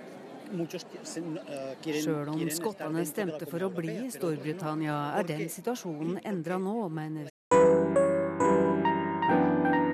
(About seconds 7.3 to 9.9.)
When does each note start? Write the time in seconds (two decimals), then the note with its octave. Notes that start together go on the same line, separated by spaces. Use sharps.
7.51 F#2 E3 G3 B4
7.96 C#5
8.40 F#2 E3 G3 B4
8.85 A#5
9.22 A#5
9.28 F#2 E3 B3 D4 G5
9.65 G5
9.73 A#5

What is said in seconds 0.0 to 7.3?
Sjøl om skottene stemte for å bli i Storbritannia, er den situasjonen endra nå, mener